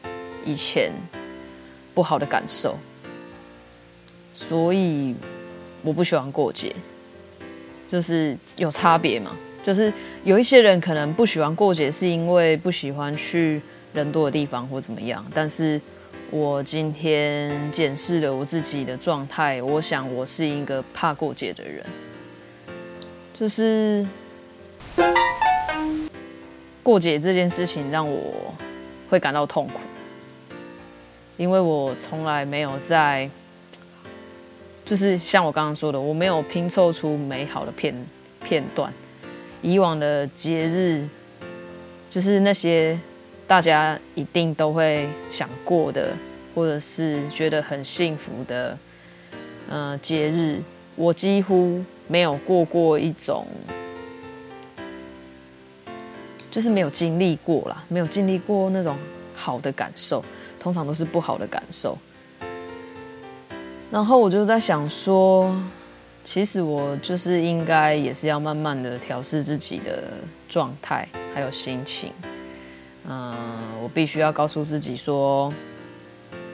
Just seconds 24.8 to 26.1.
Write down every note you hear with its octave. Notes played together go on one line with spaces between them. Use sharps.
F4 C5 F5 G#5
A#5 B5 D6 A#6 B6
F#5 A5
D#4